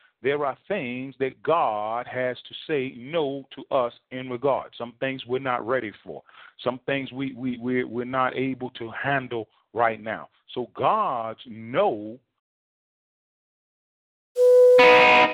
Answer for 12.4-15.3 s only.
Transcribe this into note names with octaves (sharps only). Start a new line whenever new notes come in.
B4
B3 D#4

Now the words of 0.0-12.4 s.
there are things that God has to say no to us in regard. Some things we're not ready for. Some things we, we, we're, we're not able to handle right now. So God's no